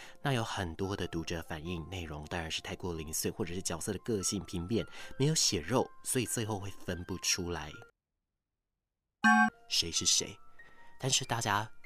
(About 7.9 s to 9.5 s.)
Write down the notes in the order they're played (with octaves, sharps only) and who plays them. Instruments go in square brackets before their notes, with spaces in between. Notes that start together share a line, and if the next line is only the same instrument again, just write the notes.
[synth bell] A3 C#6 A6 [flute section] F#5 G#5 G6